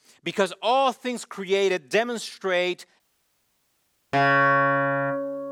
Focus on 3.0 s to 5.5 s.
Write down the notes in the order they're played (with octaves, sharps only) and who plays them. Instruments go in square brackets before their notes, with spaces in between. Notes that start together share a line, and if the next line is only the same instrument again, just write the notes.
[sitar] C#3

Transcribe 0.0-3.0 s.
because all things created demonstrate